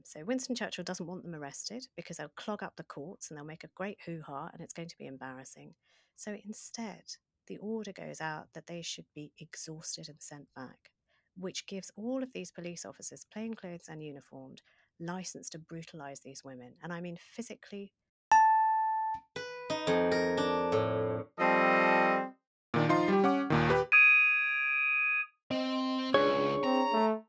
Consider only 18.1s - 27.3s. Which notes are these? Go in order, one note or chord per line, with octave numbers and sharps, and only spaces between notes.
A5
B4
D#4
F2
A#4
D4
A2
F3 G3 C4 A4 D#5
A#2 D#3 D4
F3 D#4 F4 C6
G3 G4
C#4 F#5 D6
D#2 A#2 D#3
G4 B4
D#6 G#6 D7 D#7
C4 D#5
C#2 D4 G#4 C#5
C4 A#5
A3